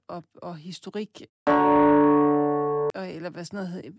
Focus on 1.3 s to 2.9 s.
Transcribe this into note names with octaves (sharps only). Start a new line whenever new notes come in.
D3 C#5 A#5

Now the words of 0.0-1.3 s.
og, og historik,